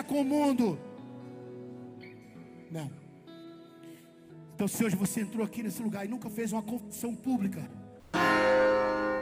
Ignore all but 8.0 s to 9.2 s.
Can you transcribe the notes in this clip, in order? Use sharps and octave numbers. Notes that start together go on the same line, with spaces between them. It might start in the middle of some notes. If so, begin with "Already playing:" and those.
G#2 C3 F4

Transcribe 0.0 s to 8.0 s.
com o mundo, não. Então, se hoje você entrou aqui nesse lugar e nunca fez uma confissão pública